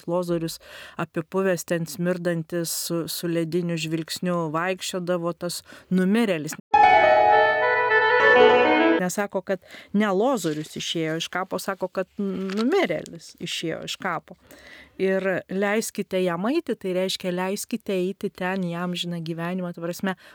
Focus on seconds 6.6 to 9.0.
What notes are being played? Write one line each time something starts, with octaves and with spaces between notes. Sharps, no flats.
A4 G#5
F#5
E5
D#5
A4 D#5
B4
B4
A4
A4
B4
A4 C#5
B4
B3
A4
B3 B4
D#4
E4